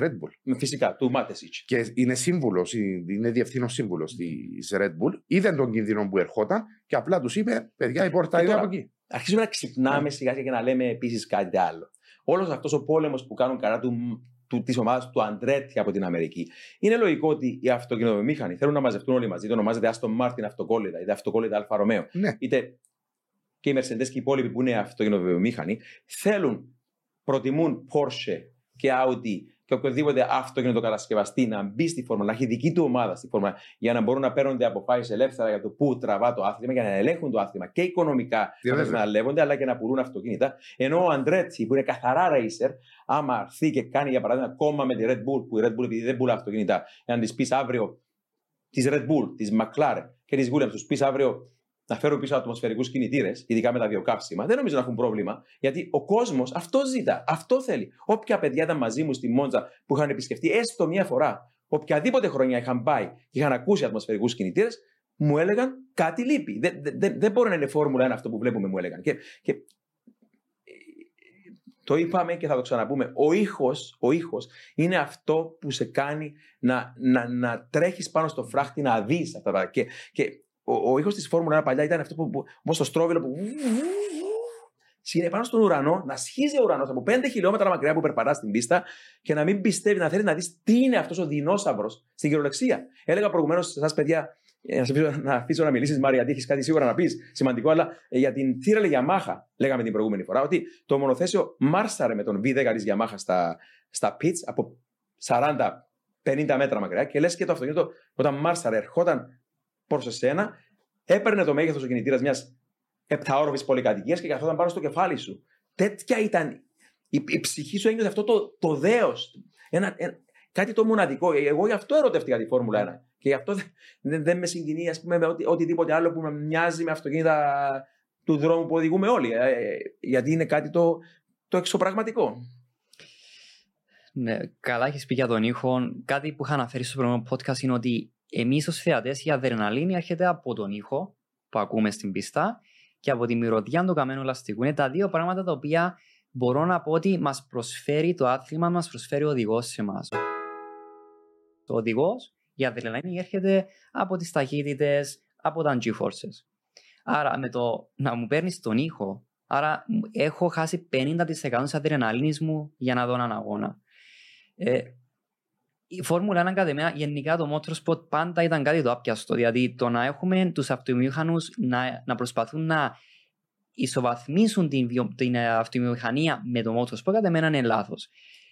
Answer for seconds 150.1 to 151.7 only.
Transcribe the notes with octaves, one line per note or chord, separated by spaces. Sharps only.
E4 G#4 B4 E5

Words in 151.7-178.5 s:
Ο οδηγός, η αδρεναλίνη έρχεται από τις ταχύτητες, από τα G-forces. Άρα με το να μου παίρνεις τον ήχο, άρα έχω χάσει 50% της αδρεναλίνη μου για να δω έναν αγώνα. Ε, η Φόρμουλα 1 κατά εμένα, γενικά το Motorsport πάντα ήταν κάτι το άπιαστο. Δηλαδή το να έχουμε τους αυτομηχανούς να, να προσπαθούν να ισοβαθμίσουν την, βιο, την ε, αυτομηχανία με το Motorsport κατά εμένα είναι λάθος.